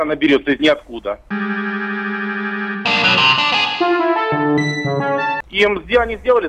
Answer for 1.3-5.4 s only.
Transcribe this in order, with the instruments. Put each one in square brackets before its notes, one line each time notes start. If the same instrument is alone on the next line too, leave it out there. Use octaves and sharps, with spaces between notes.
[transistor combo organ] G3 G#3
[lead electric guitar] A#3 D4
B2 F#3
C3
D4
B3 G#4
[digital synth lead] F4
E4
A4
D3
B6
C#3
C#4
A5